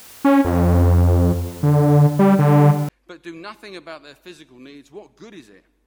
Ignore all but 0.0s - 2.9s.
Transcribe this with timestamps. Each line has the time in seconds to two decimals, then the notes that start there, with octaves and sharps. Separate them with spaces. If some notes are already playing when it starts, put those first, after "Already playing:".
0.25 C#4
0.45 F2
1.63 D3
2.19 G3
2.39 D3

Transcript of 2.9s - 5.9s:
but do nothing about their physical needs, what good is it?